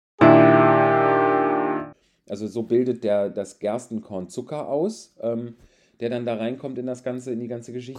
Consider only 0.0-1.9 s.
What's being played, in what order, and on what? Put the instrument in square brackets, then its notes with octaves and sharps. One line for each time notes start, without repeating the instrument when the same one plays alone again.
[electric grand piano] A#2 D#3 D4 [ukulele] E4 [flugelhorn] G4